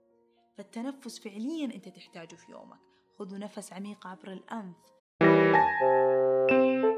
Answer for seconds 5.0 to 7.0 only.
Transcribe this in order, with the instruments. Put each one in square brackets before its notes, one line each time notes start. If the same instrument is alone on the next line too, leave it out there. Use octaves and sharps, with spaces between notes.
[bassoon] D#2 [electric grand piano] E3 G3 A#6
[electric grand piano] G#5 A5 A#6
[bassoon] C3
[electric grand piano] C4 E7
[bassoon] A4